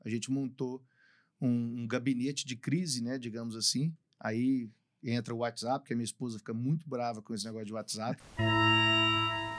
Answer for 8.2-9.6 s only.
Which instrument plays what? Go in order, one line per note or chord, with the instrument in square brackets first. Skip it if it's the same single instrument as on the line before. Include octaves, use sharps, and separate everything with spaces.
[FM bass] A2 [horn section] E4 [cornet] A#5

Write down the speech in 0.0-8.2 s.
A gente montou um, um gabinete de crise, né, digamos assim. Aí entra o WhatsApp, que a minha esposa fica muito brava com esse negócio de WhatsApp.